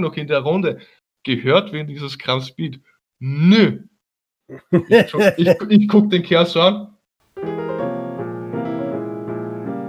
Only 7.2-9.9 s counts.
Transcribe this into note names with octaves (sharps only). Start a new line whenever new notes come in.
G4
E3 G#3 G#4
A#4
C5
C3 F3 A#3 C#5
A#2 F3 G#3
C3 E3 A#3 A#4
E4
C#4
A#2 G#3 E4
A#2 F3 G#3 E4
C#3 G3 A#3